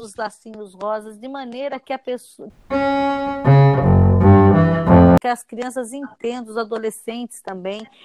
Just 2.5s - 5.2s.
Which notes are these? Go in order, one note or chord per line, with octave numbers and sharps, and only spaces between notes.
C#4
C#3
F#1
G2
E3
F2 A2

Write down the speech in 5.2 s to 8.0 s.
que as crianças entendam, os adolescentes também,